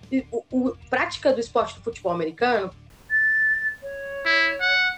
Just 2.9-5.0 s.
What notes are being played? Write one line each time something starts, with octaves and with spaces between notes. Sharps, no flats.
A6
C#5
E4
F#5